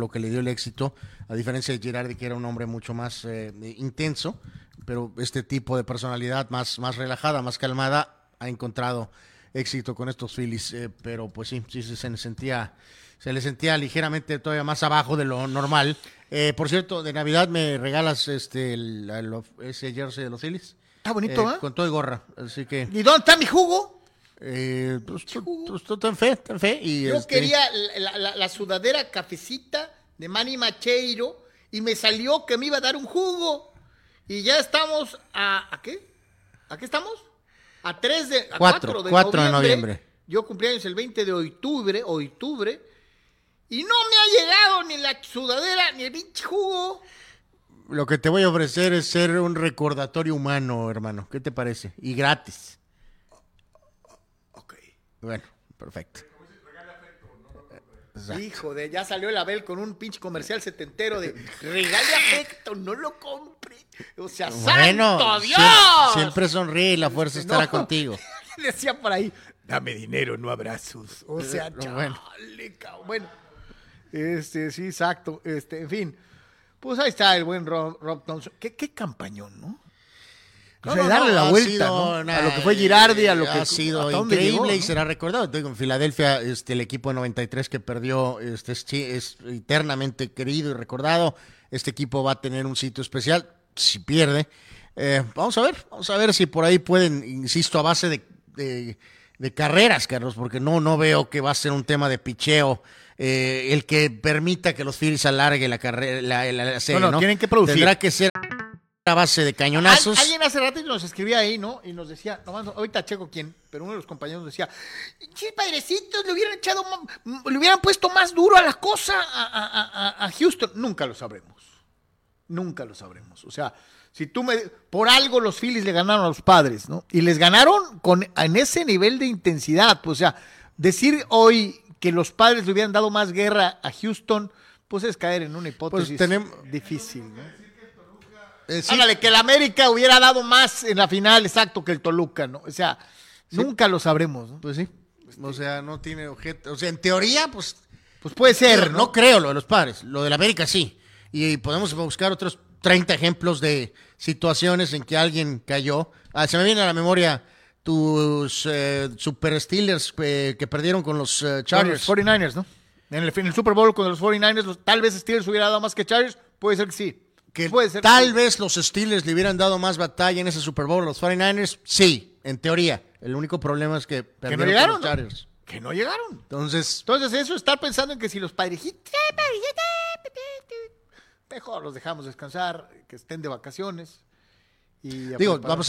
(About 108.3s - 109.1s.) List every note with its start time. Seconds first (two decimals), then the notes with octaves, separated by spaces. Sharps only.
108.35 F#3
108.43 F#4
108.51 B3
108.59 A3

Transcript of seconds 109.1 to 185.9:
a base de cañonazos. alguien hace rato nos escribía ahí, ¿no? Y nos decía, no, ahorita checo quién, pero uno de los compañeros decía, sí, padrecitos, le hubieran echado, le hubieran puesto más duro a la cosa a, a, a Houston. Nunca lo sabremos. Nunca lo sabremos. O sea, si tú me. Por algo los Phillies le ganaron a los padres, ¿no? Y les ganaron con, en ese nivel de intensidad. Pues, o sea, decir hoy que los padres le hubieran dado más guerra a Houston, pues es caer en una hipótesis pues difícil, ¿no? Eh, Ándale, que el América hubiera dado más en la final, exacto, que el Toluca, ¿no? O sea, nunca lo sabremos, ¿no? Pues sí. O sea, no tiene objeto. O sea, en teoría, pues. Pues puede ser, ¿no? No creo lo de los padres. Lo del América sí. Y podemos buscar otros 30 ejemplos de situaciones en que alguien cayó. Ah, se me viene a la memoria tus eh, Super Steelers eh, que perdieron con los eh, Chargers. 49ers, ¿no? En el, en el, Super Bowl con los 49ers, tal vez Steelers hubiera dado más que Chargers, puede ser que sí. Que puede ser tal vez los Steelers le hubieran dado más batalla en ese Super Bowl los 49ers, sí, en teoría. El único problema es que perdieron no llegaron, los Chargers. Que no llegaron. Entonces, entonces eso estar pensando en que si los padrejitos mejor los dejamos descansar, que estén de vacaciones. Y Digo, vamos